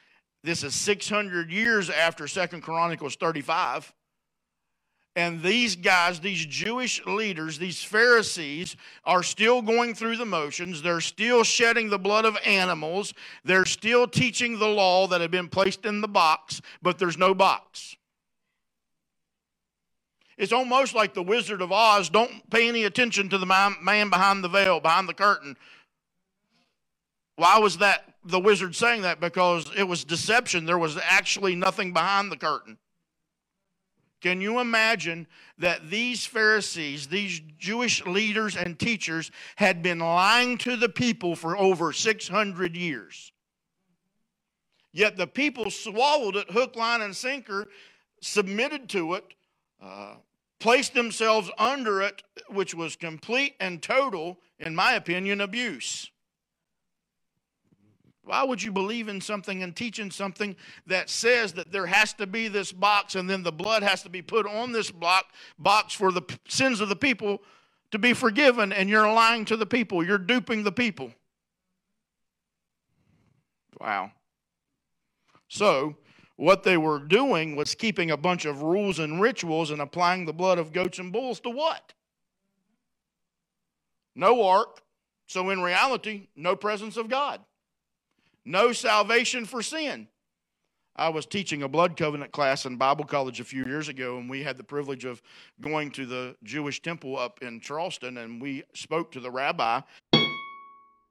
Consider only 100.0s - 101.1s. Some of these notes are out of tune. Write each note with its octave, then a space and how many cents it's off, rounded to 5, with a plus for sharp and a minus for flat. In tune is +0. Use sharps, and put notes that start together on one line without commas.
C#6 +5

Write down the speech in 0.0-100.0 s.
This is 600 years after Second Chronicles 35. And these guys, these Jewish leaders, these Pharisees, are still going through the motions. They're still shedding the blood of animals. They're still teaching the law that had been placed in the box, but there's no box. It's almost like the Wizard of Oz. Don't pay any attention to the man behind the veil, behind the curtain. Why was that the wizard saying that? Because it was deception. There was actually nothing behind the curtain. Can you imagine that these Pharisees, these Jewish leaders and teachers, had been lying to the people for over 600 years? Yet the people swallowed it hook, line, and sinker, submitted to it, uh, placed themselves under it, which was complete and total, in my opinion, abuse. Why would you believe in something and teaching something that says that there has to be this box and then the blood has to be put on this block, box for the sins of the people to be forgiven and you're lying to the people, you're duping the people? Wow. So, what they were doing was keeping a bunch of rules and rituals and applying the blood of goats and bulls to what? No ark. So, in reality, no presence of God no salvation for sin. I was teaching a blood covenant class in Bible college a few years ago, and we had the privilege of going to the Jewish temple up in Charleston, and we spoke to the rabbi.